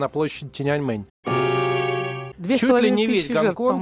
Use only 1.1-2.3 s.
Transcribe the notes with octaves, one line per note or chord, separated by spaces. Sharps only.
C3 F#3 F4 G4 G#4 C#5 D6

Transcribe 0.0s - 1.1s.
на площади Тяньаньмэнь.